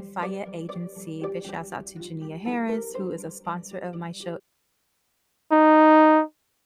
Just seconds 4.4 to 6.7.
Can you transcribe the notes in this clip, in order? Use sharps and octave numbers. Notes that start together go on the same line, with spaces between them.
D#4